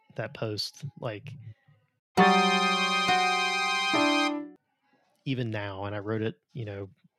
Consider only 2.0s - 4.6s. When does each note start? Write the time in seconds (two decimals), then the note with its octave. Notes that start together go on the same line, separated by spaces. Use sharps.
2.17 F#3 G3 G5 C6 C#6 D#6 A6
3.08 F#4
3.93 D4 E4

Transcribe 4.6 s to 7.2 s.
even now. And I wrote it, you know,